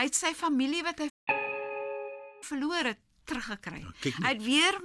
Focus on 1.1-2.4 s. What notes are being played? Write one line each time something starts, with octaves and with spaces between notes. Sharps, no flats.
G#4 C#5 G#5 A5